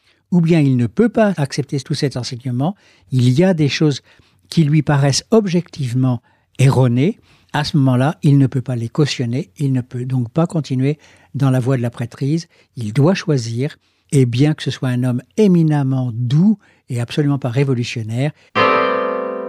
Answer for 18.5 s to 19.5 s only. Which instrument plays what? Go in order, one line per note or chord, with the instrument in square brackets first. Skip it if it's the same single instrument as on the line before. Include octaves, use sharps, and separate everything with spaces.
[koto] G3 A3 B3 C4 G4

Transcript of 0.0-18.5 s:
ou bien il ne peut pas accepter tout cet enseignement, il y a des choses qui lui paraissent objectivement erronées, à ce moment-là, il ne peut pas les cautionner, il ne peut donc pas continuer dans la voie de la prêtrise, il doit choisir, et bien que ce soit un homme éminemment doux et absolument pas révolutionnaire,